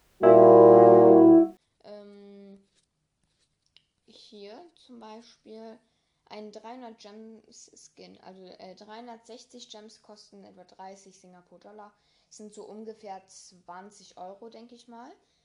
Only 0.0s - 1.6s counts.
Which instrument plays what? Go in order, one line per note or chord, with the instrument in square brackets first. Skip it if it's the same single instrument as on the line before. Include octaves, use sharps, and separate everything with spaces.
[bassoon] A#2 [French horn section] G3 A#3 F#4 [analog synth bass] E4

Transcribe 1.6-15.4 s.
Ähm, hier zum Beispiel ein 300 Gems Skin, also äh, 360 Gems kosten etwa 30 Singapur Dollar. Das sind so ungefähr 20 Euro, denke ich mal.